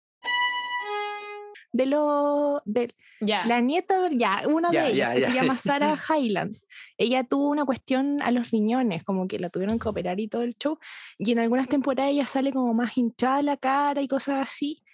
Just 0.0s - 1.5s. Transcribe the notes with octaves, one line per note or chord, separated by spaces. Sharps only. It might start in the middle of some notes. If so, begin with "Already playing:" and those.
B5
G#4